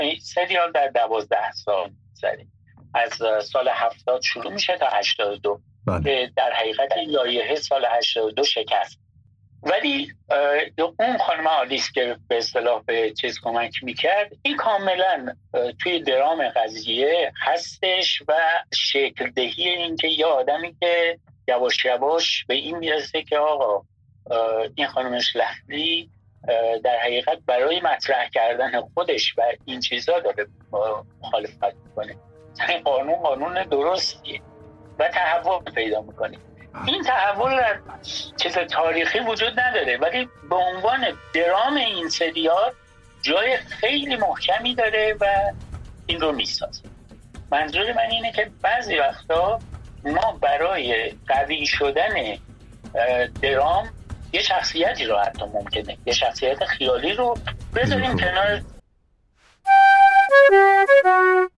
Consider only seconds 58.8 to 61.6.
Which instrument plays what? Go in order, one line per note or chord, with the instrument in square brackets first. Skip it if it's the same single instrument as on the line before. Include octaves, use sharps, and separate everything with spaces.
[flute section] G5
C#5
G4
C#5
F#4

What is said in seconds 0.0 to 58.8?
سریال در دوازده سال از سال هفتاد شروع میشه تا هشتاد دو. بله. در حقیقت لایحه سال هشتاد دو شکست. ولی اون خانم آلیس که به اصطلاح به چیز کمک می‌کرد این کاملا توی درام قضیه هستش و شکل دهی این که یه آدمی که یواش یواش به این می‌رسه که آقا این خانم شلختی در حقیقت برای مطرح کردن خودش و این چیزا داره مخالفت می‌کنه. این قانون قانون درستیه و تحول پیدا می‌کنه. این تحول چیز تاریخی وجود نداره ولی به عنوان درام این سریال جای خیلی محکمی داره و این رو می‌سازه. منظور من اینه که بعضی وقتا ما برای قوی شدن درام یه شخصیتی رو حتی ممکنه. یه شخصیت خیالی رو بذاریم کنار